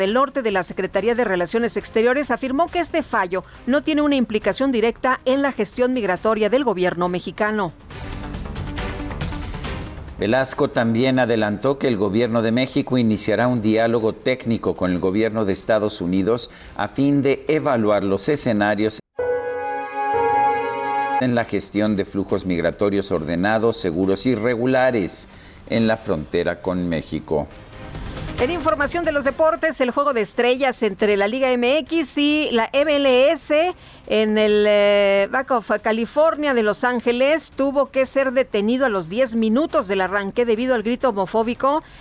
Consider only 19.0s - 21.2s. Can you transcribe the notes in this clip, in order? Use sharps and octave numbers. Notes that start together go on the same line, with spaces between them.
C#4 G#4 B4 C#5 G#5
A#4